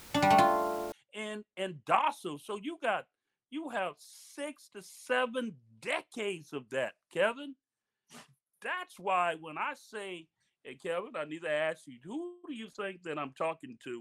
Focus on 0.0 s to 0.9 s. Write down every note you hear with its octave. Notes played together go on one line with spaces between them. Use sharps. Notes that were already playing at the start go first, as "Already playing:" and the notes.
D4
G3
A3
F4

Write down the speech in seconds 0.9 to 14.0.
and and docile. So you got you have six to seven decades of that, Kevin. That's why when I say, hey Kevin, I need to ask you, who do you think that I'm talking to